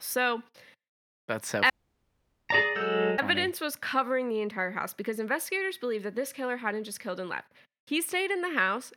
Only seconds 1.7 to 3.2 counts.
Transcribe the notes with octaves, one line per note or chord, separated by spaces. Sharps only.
G#4 D5 A#5
F#3 G#3 A4 E6 G6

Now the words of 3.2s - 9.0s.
Evidence was covering the entire house because investigators believe that this killer hadn't just killed and left. He stayed in the house.